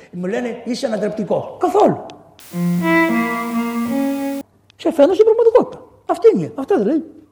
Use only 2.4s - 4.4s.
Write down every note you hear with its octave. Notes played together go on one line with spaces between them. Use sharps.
F3
E4
A#3
A#3
C#4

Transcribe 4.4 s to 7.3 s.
Σε φαίνω στην πραγματικότητα. Αυτή είναι. Αυτά δεν λέει.